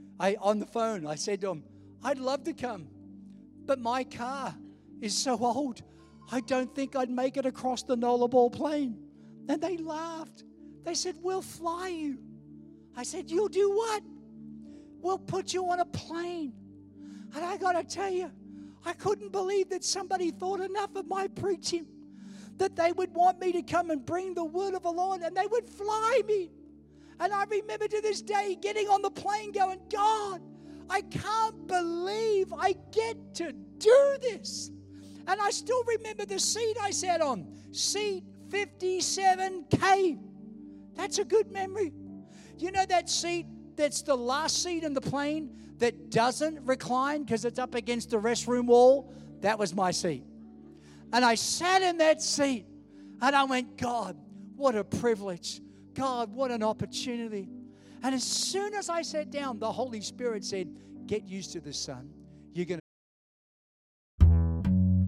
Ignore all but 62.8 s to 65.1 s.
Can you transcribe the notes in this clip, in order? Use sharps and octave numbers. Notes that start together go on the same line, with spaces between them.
E2
F#2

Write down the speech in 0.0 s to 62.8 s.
I, on the phone, I said to him, I'd love to come, but my car is so old, I don't think I'd make it across the Nullarbor Plain. And they laughed. They said, We'll fly you. I said, You'll do what? We'll put you on a plane. And I got to tell you, I couldn't believe that somebody thought enough of my preaching that they would want me to come and bring the word of the Lord and they would fly me. And I remember to this day getting on the plane going, God, I can't believe I get to do this. And I still remember the seat I sat on, seat 57K. That's a good memory. You know that seat that's the last seat in the plane that doesn't recline because it's up against the restroom wall? That was my seat. And I sat in that seat and I went, God, what a privilege. God, what an opportunity. And as soon as I sat down, the Holy Spirit said, Get used to this, son. You're going